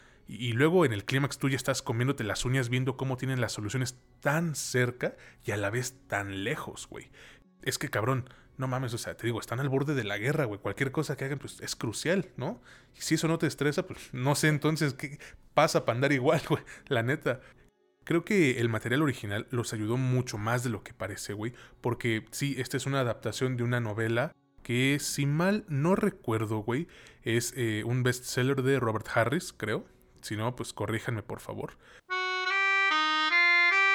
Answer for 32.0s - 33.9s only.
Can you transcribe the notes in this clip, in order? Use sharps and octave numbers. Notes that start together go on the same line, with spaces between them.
F#4
F#4
G4
D#4
F4
G4